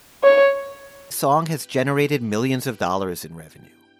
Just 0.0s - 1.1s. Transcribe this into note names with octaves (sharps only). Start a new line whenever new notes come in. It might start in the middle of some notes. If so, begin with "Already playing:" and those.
C#5